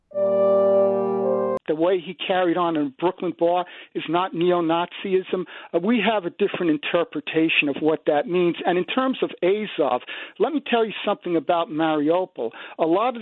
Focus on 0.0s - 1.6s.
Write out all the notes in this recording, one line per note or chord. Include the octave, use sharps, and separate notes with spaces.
A#2 G3 D5
C5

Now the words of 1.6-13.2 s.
the way he carried on in Brooklyn Bar is not neo Nazism. Uh, we have a different interpretation of what that means. And in terms of Azov, let me tell you something about Mariupol. A lot of